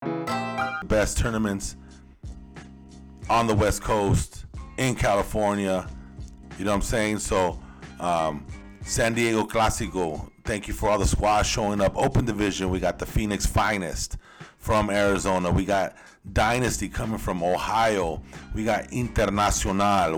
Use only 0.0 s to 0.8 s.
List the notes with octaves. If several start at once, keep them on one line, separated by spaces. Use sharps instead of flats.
C#3 E3
A#1 G4 C5 E5
G5 D#6 F6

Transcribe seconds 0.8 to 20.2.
best tournaments on the West Coast in California. You know what I'm saying? So, um, San Diego Clásico. Thank you for all the squads showing up. Open division. We got the Phoenix Finest from Arizona. We got Dynasty coming from Ohio. We got Internacional.